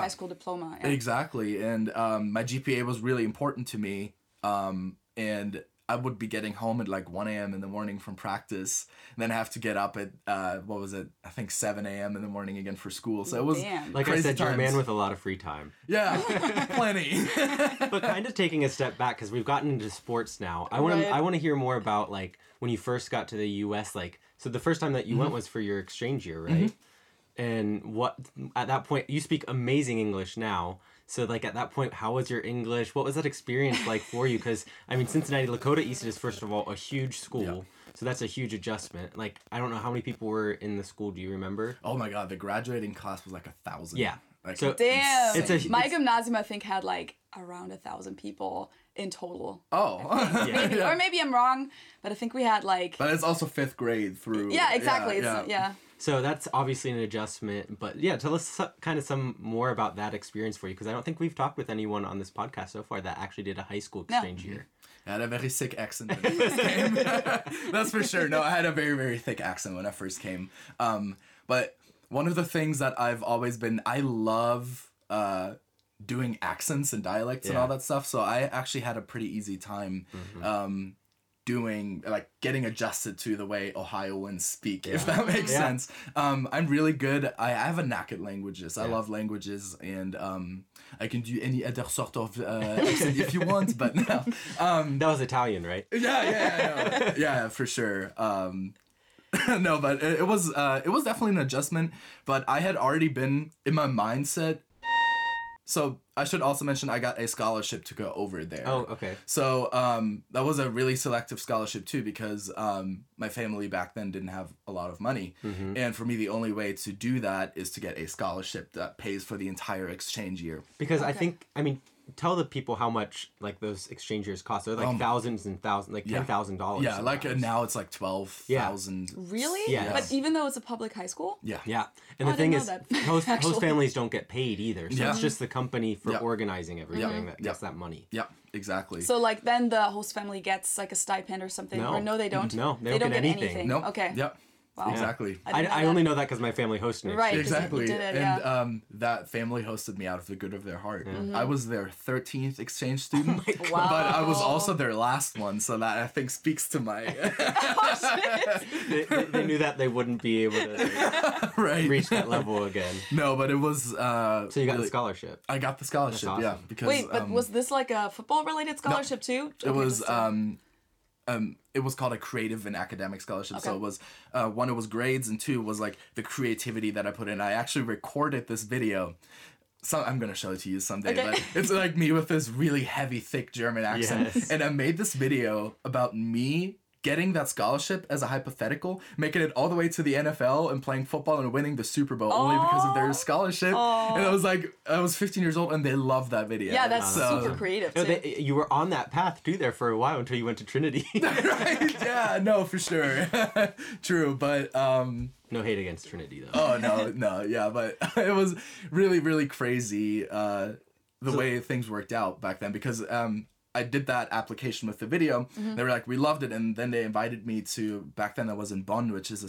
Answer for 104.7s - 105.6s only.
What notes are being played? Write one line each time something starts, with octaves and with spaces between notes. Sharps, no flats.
A#5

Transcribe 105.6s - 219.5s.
So I should also mention I got a scholarship to go over there. Oh, okay. So um, that was a really selective scholarship too, because um, my family back then didn't have a lot of money, Mm-hmm. and for me the only way to do that is to get a scholarship that pays for the entire exchange year. Because I think, I mean, tell the people how much like those exchange years cost. They're like Um, thousands and thousands, like yeah. ten thousand dollars. Yeah, like uh, now it's like twelve thousand. Really? Yeah. But even though it's a public high school? Yeah. Yeah, and Oh, the thing is, that, host, host families don't get paid either. So Yeah. it's just the company for Yeah. organizing everything Yeah. that gets Yeah. that money. Yep, exactly. So like then the host family gets like a stipend or something, No. or no, they don't. No, they don't get anything. Nope. Okay. Yep. Wow. Exactly. I I, know I, only know that because my family hosted me. Right. exchange. 'cause you Exactly. did it, and yeah. um, that family hosted me out of the good of their heart. Mm-hmm. I was their 13th exchange student, Wow. but I was also their last one, so that I think speaks to my they, they, they knew that they wouldn't be able to right. reach that level again. No, but it was. Uh, So you got the scholarship. I got the scholarship, That's yeah, because Wait, but um, was this like a football related scholarship too? It Okay, was uh, um, um, it was called a creative and academic scholarship. So it was uh, one, it was grades, and two was like the creativity that I put in. I actually recorded this video. So I'm gonna show it to you someday, Okay. but it's like me with this really heavy, thick German accent, Yes. and I made this video about me getting that scholarship as a hypothetical, making it all the way to the NFL and playing football and winning the Super Bowl only because of their scholarship. And I was like, I was 15 years old, and they loved that video. yeah, that's So- super creative too. No, they, you were on that path too there for a while until you went to Trinity. right? Yeah, no, for sure. True, but um no hate against Trinity though. oh no, no, yeah, but it was really really crazy uh the way things worked out back then because um I did that application with the video. They were like, we loved it. And then they invited me to, back then I was in Bonn, which is a